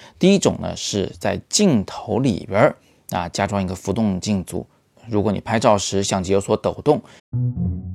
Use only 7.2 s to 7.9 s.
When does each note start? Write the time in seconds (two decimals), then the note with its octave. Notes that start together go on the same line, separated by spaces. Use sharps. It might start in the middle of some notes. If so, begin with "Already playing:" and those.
7.33 B2
7.56 F2
7.64 F#2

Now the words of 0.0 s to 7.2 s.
第一种呢，是在镜头里边儿啊加装一个浮动镜组。如果你拍照时相机有所抖动，